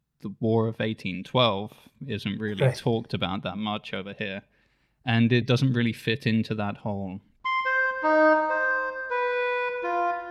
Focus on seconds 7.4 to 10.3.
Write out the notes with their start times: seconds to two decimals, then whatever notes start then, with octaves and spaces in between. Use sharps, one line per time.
7.45 C6
7.65 C5
8.03 D#4
8.50 C5
9.10 B4
9.83 F4